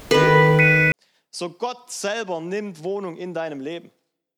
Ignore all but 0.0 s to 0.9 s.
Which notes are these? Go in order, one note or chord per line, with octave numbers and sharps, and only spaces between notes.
D#3 A4 B4
F#6 B6 C#7 D#7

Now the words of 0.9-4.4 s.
So Gott selber nimmt Wohnung in deinem Leben.